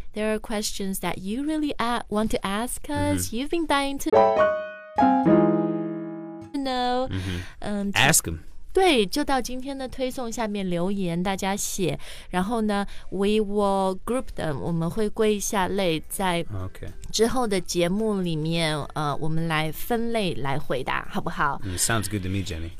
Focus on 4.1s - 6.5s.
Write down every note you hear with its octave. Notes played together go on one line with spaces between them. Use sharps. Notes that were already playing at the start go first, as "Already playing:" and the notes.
A4 C#5 E5 G5 B5
D#5 C#6 F#6
C4 F5 G#5
E3 G#3 D#4 F4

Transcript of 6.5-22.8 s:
know，嗯， Ask them. 对，就到今天的推送下面留言，大家写，然后呢，we will group them，我们会归一下类，在 Okay. 之后的节目里面，呃，我们来分类来回答，好不好？Mm, sounds good to me, Jenny.